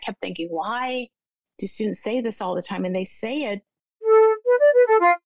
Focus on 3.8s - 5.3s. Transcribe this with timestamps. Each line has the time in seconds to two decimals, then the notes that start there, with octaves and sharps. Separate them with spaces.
4.03 A4
4.45 B4
4.59 D5
4.73 B4
4.86 A4
5.00 F4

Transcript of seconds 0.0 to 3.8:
kept thinking why do students say this all the time and they say it